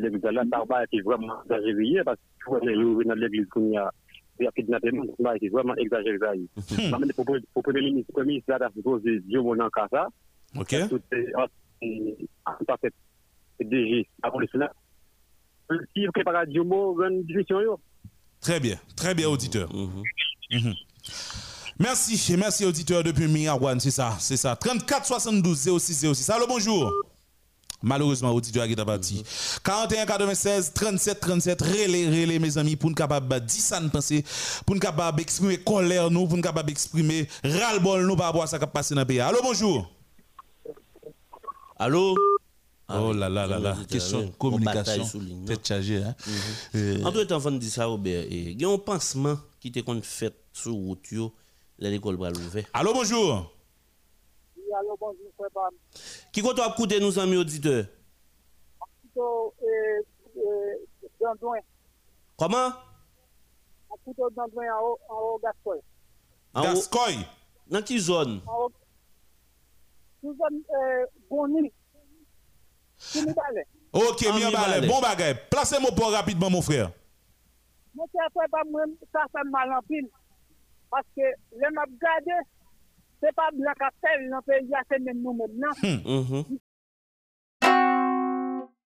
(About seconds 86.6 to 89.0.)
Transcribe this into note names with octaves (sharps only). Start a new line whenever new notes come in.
C4 E4 F#4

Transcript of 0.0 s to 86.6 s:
l'église là, ça va être vraiment exagéré parce que vous voyez, dans l'église qu'on y a. Il y a kidnappement, ça va être vraiment exagéré. Même pour Premier ministre, Premier ministre, là, c'est supposé Dieu mon en cas ça. Ok. Tout est en fait DG, avant le Sénat. Qui prépare du mot, une discussion. Très bien, très bien, auditeur. Mhm. Merci, merci, auditeur depuis Miragouane, c'est ça, c'est ça. 34 72 06 06. Allô, bonjour. Malheureusement, auditeur qui est parti. 41 96 37 37, relais, relais, mes amis, pour nous capable dire ça nous penser, pour nous capable exprimer colère, nous, pour nous capable exprimer ras-le-bol, nous, par rapport à ça qui passe dans le pays. Allô, bonjour. Allô? Oh là là là là, question de communication, peut-être chargée. Hein? En tout cas, de dire ça, Robert, il y a un pansement qui était fait sur route, l'école va l'ouvrir. Allô, bonjour. Oui, allô, bonjour, frère Bam. Qui compte écouter nous, amis auditeurs? Euh, euh. Comment? En haut, Gascoy. Gascoy? Dans quelle zone? En haut. Euh, Boni. Ok, bien balai. Bon bagay. Placez-moi pour rapidement, mon frère. Moi, c'est après, pas moi, ça fait mal en pile. Parce que les m'a gardé, c'est pas blanc qu'à faire dans le pays, c'est même nous maintenant. Nous